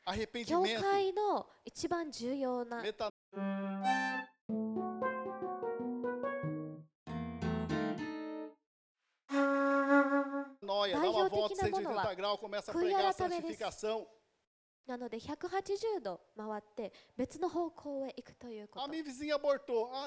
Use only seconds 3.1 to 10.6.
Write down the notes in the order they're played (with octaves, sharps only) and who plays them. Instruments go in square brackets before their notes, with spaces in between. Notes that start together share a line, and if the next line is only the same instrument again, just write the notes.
[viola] G3
[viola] C4 A5 [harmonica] G5
[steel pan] A3
F#4
C5
G4
F#4
A#4
B3
B4
C#5
D#3
[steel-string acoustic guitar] E2 A#3
E2 F#3 A3 G4
D#3 G3 A3 D4 D#4 F4
D4 D#4 A4
[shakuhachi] C#4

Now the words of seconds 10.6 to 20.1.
代表的なものは悔い改めです。なので180度回って別の方向へ行くということ。